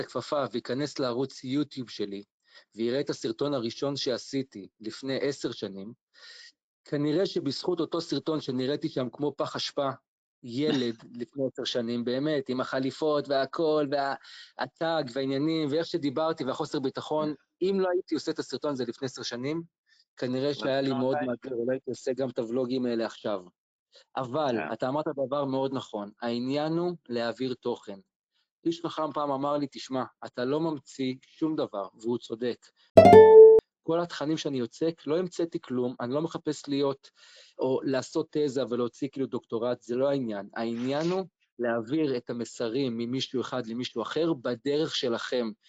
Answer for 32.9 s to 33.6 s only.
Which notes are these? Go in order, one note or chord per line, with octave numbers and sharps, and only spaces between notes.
E5
F5
A4